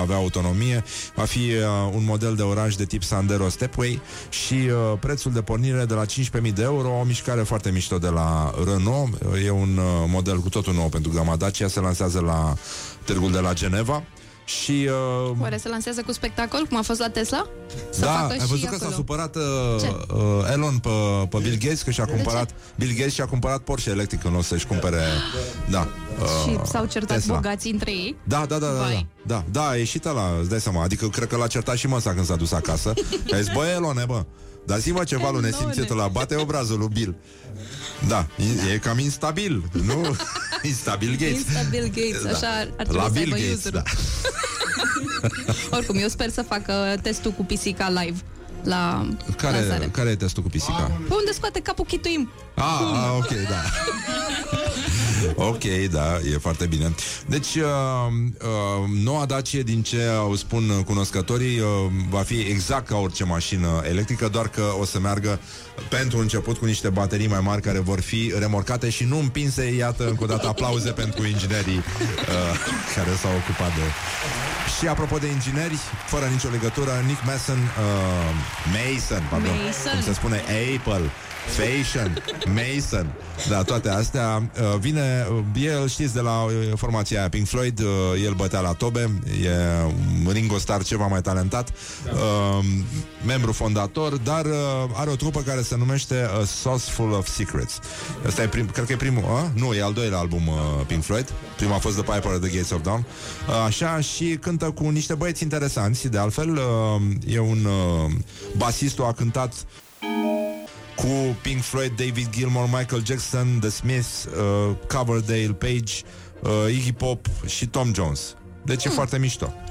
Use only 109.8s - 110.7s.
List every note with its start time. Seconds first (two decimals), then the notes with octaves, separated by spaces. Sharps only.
110.02 A3 A#3 D#4 G#4 F5 G#5
110.23 D#5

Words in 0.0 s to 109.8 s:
avea autonomie, va fi uh, un model de oraș de tip Sandero Stepway și uh, prețul de pornire de la 15.000 de euro, o mișcare foarte mișto de la Renault. E un uh, model cu totul nou pentru gama Dacia, se lansează la târgul de la Geneva. Și uh, Oare se lansează cu spectacol, cum a fost la Tesla? Să da, facă ai și văzut că acolo. s-a supărat uh, Ce? uh, Elon pe, pe Bill Gates că și-a cumpărat Bill Gates și-a cumpărat Porsche electric în loc să-și cumpere da, uh, Și s-au certat Tesla. bogații între ei. Da, da, da, da, da, Vai. da, da, a ieșit la, îți dai seama, adică cred că l-a certat și măsa când s-a dus acasă. Și a zis, bă, Elone, bă, dar zi-mă ceva lui nesimțitul ăla, bate obrazul lui Bill. Da, e, e cam instabil, nu? instabil Gates. Insta Bill Gates, Da. așa ar, ar trebui La să Bill aibă Gates, user-ul. da. Oricum, eu sper să facă testul cu pisica live la Care, lansare. care e testul cu pisica? Pe unde scoate capul chituim? Ah, ah, ok, da. ok, da, e foarte bine. Deci, uh, uh, noua Dacia, din ce au spun cunoscătorii, uh, va fi exact ca orice mașină electrică, doar că o să meargă pentru început cu niște baterii mai mari care vor fi remorcate și nu împinse, iată, încă o dată aplauze pentru inginerii uh, care s-au ocupat de... Și apropo de ingineri, fără nicio legătură, Nick Mason, uh, Mason, pardon, Mason. cum se spune Apple, Fashion, Mason, da, toate astea uh, vine, uh, el știți de la uh, formația aia Pink Floyd, uh, el bătea la tobe, e un Ringo Starr ceva mai talentat, uh, membru fondator, dar uh, are o trupă care se numește A Sauce Full of Secrets. Asta e prim, cred că e primul, uh? nu, e al doilea album uh, Pink Floyd, primul a fost The Piper at the Gates of Dawn, uh, așa, și cântă cu niște băieți interesanți, de altfel, uh, e un uh, basistul a cântat